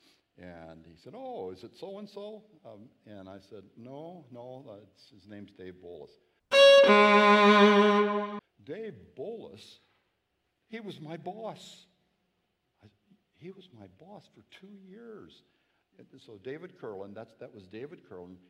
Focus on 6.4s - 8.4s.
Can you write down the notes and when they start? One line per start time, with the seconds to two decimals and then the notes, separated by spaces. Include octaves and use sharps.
6.52 C#5
6.86 G#3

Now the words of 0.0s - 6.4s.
And he said, oh, is it so-and-so? Um, and I said, no, no, his name's Dave Bolus.